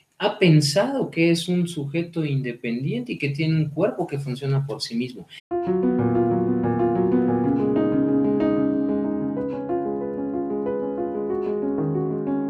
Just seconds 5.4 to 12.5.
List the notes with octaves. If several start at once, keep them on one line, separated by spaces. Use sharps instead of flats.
F4
F#3
B3
A#2
F4
F#3
B3
A#2
F4
F#3
B3
A#2
C#3
G#3
D#4
C#3
C#3
G#3
D#4
C#3
C#3
G#3
D#4
C#3
B4
C#4
F4
G#3
B4
C#4
F4
G#3
B4
C#4
F4
G#3
F#4
G#3
C#4
D#3
F#4
G#3
C#4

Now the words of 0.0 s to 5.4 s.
ha pensado que es un sujeto independiente y que tiene un cuerpo que funciona por sí mismo.